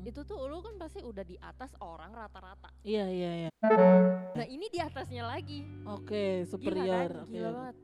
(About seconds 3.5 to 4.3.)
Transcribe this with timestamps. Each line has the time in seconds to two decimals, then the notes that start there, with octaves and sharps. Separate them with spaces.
3.63 A3
3.70 A4
3.77 F#3